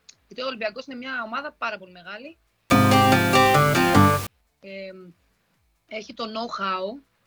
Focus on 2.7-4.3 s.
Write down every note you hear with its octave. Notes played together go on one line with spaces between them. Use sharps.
G#2 C3 F3
C4 G4
F3
C4 G4
D3
F3 C4 F4
G2 D3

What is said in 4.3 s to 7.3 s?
ε, έχει το know-how,